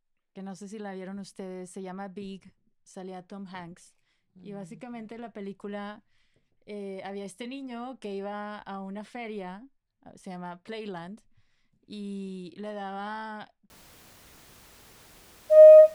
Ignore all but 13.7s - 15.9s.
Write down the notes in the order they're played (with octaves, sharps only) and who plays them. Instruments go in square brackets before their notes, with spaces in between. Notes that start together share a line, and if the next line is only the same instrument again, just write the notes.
[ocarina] D#5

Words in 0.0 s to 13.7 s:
que no sé si la vieron ustedes, se llama Big, salía Tom Hanks. Y básicamente la película, eh, había este niño que iba a una feria, ah, se llama Playland, y le daba,